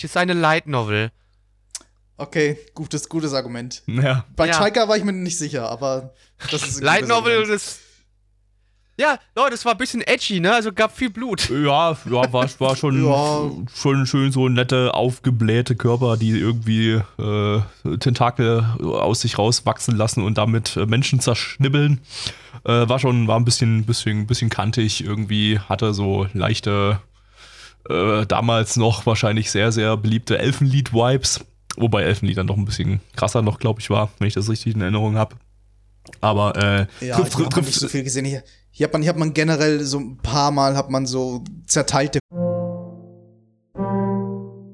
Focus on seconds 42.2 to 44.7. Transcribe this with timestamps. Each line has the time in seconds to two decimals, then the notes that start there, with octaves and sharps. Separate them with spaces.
42.33 A2 F3
43.76 A#2 G3